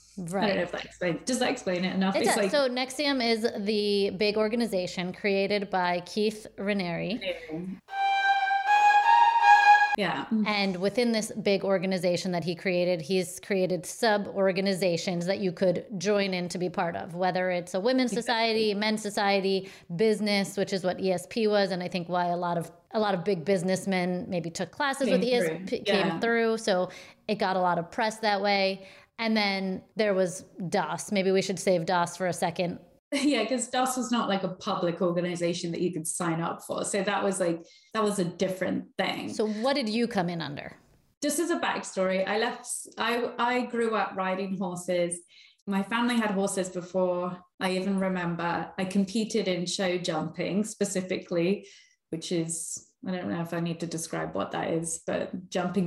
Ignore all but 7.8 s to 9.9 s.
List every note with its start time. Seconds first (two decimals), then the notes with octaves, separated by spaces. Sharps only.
7.93 G5
8.68 G#5
9.05 A#5
9.42 G#5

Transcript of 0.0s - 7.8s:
Right. I don't know if that explains. Does that explain it enough? It does. Like, so NXIVM is the big organization created by Keith Raniere.